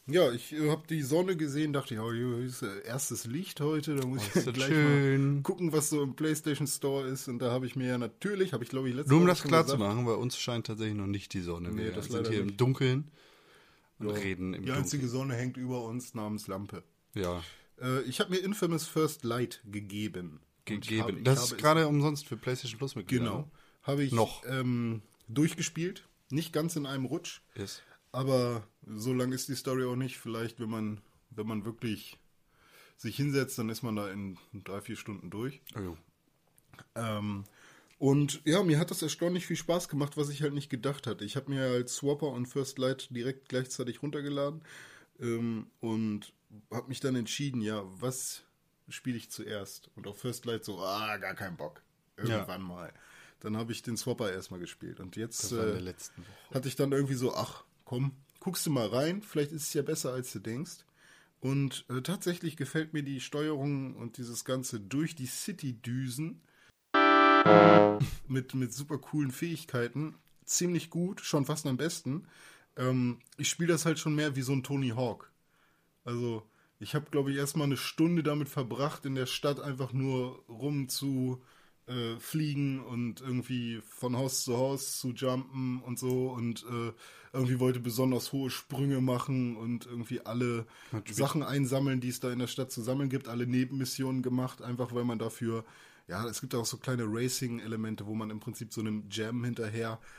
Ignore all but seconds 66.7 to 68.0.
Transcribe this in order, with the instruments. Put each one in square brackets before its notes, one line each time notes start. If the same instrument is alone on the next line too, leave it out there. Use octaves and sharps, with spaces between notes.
[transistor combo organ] D4 E4 G4
[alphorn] G#2 [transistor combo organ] E3 F3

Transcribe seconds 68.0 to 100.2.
mit, mit super coolen Fähigkeiten ziemlich gut, schon fast am besten. Ähm, ich spiele das halt schon mehr wie so ein Tony Hawk. Also, ich habe, glaube ich, erstmal eine Stunde damit verbracht, in der Stadt einfach nur rum zu äh, fliegen und irgendwie von Haus zu Haus zu jumpen und so und äh, irgendwie wollte besonders hohe Sprünge machen und irgendwie alle Sachen einsammeln, die es da in der Stadt zu sammeln gibt, alle Nebenmissionen gemacht, einfach weil man dafür, ja, es gibt auch so kleine Racing-Elemente, wo man im Prinzip so einem Jam hinterher